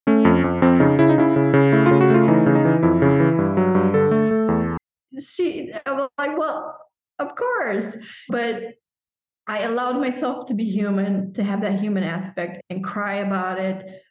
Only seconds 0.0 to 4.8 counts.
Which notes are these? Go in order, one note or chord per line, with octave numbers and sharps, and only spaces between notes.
A3 C#4
F2
F2
F2 C4
C#3 D#4
C#3 E4
D#4
C#3 E4
C#3
C#3
A3 E4
F4
C#3
F#4
A3 F4
E3 D#4
C#3
D#4
E3
F2 E4
C#3
E3
G2
F#3
G2
D3 A4
A3
A3
E2